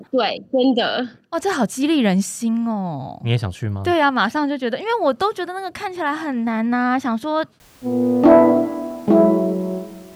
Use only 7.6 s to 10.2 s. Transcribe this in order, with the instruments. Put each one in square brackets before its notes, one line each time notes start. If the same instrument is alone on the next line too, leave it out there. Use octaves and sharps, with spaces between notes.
[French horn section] A#2 B3
[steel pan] D4 E4
[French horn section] F#3 [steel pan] G#3 E4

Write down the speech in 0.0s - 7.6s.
对，真的，哇，这好激励人心哦！你也想去吗？对啊，马上就觉得，因为我都觉得那个看起来很难呐，想说。